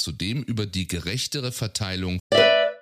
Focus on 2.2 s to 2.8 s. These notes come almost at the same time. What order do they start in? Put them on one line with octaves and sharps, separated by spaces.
D5 E5 B4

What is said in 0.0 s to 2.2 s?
zudem über die gerechtere Verteilung